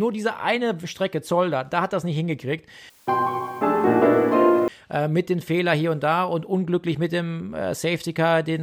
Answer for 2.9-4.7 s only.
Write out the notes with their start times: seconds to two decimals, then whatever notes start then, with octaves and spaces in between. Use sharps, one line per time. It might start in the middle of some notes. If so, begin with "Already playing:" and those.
3.07 B2 G5 C6
3.27 C#6
3.61 A3 D4 G#4 A4 A5
3.84 A#2 A#3 D#4 F#4
4.02 A#3 B3 D4 E4
4.32 F4 C5 D#5 C6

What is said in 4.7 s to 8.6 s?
Äh, mit den Fehlern hier und da und unglücklich mit dem äh, Safety Car, den